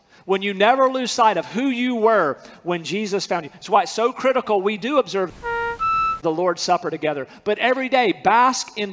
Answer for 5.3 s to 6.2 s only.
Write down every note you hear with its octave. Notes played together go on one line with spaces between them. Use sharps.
A#4
E6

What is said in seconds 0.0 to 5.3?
When you never lose sight of who you were when Jesus found you. That's why it's so critical we do observe